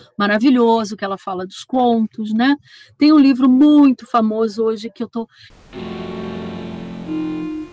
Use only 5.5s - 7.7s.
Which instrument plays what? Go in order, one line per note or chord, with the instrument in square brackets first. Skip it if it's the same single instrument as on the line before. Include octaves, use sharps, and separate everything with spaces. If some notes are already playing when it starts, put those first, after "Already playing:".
[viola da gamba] F#2 G3 A3 [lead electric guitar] C3 F3 [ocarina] F#4
[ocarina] D#4 [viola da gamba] F4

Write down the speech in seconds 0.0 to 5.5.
maravilhoso que ela fala dos contos, né? Tem um livro muito famoso hoje que eu tô